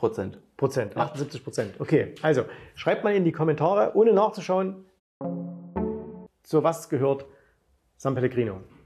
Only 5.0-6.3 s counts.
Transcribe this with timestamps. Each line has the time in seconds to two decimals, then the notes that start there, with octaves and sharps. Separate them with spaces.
5.21 C#3 F3
5.76 D#2 F#3 A3